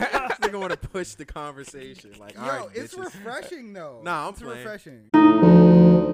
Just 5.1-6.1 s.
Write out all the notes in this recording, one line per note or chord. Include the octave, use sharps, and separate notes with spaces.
A2 D#4
D2 F3